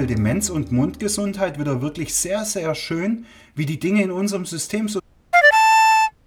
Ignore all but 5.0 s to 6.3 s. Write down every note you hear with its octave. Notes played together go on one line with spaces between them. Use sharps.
F5
D5
A5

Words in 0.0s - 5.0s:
Demenz und Mundgesundheit wieder wirklich sehr, sehr schön, wie die Dinge in unserem System so